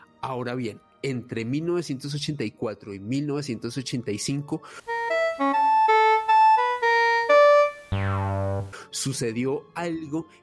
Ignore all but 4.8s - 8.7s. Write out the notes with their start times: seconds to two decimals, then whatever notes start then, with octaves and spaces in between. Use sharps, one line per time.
4.88 A#4
5.10 E5
5.40 C#4
5.54 A5
5.88 A4
6.28 A5
6.57 B4
6.83 A#4
7.29 D5
7.92 G2